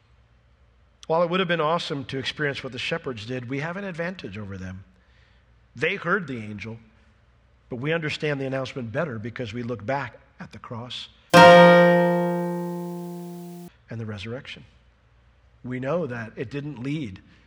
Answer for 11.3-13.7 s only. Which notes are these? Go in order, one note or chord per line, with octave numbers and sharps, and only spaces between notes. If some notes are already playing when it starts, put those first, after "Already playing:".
F3 A#4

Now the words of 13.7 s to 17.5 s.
and the resurrection. We know that it didn't lead